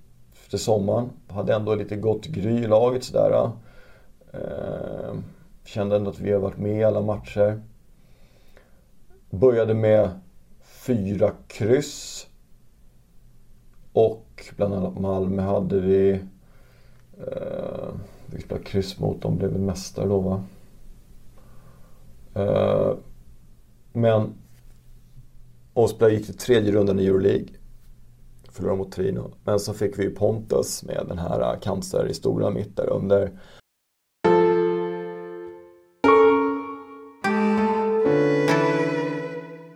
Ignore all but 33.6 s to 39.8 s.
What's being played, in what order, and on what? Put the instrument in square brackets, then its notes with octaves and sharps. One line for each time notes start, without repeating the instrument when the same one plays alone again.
[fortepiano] F3 A4
[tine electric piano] C#4 A4 C#6 [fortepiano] A#4
[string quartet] G#3 A4 [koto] G4
[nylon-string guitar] A3 [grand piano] A5
[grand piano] D3 C#4 F4 [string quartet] B4
[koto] E3 E4 A4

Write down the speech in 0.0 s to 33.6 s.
efter sommaren. Hade ändå lite gott gry i laget sådär. Eh. eh, kände ändå att vi har varit med i alla matcher. Började med fyra kryss. Och bland annat Malmö hade vi... Eh, vi spelade kryss mot dem, blev väl mästare då va? Eh, men... Spelade, gick till tredje rundan i Euroleague. Förlorade mot Trino. Men så fick vi Pontus med den här cancerhistorien mitt där under.